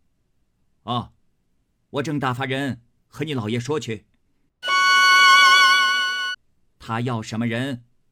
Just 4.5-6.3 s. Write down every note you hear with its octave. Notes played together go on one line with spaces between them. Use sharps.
C#6 F#6